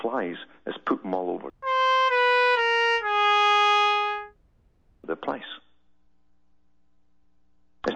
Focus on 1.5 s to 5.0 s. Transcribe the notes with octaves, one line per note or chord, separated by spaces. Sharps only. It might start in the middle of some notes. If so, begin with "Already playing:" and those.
C5
B4
A#4
G#4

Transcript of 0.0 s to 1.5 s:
flies is put them all over